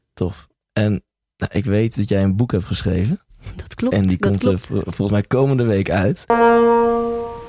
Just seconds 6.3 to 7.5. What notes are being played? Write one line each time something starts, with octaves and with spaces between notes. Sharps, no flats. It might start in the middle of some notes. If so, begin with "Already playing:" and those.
Already playing: A#3